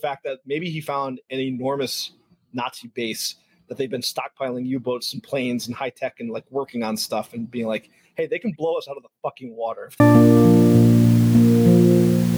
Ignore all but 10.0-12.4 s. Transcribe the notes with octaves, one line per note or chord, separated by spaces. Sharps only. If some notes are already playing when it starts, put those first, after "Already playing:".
Already playing: A#2 D4 D5
A#3
F3
A#2
A#2
A#3
F3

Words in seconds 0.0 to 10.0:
fact that maybe he found an enormous nazi base that they've been stockpiling u-boats and planes and high tech and like working on stuff and being like hey they can blow us out of the fucking water if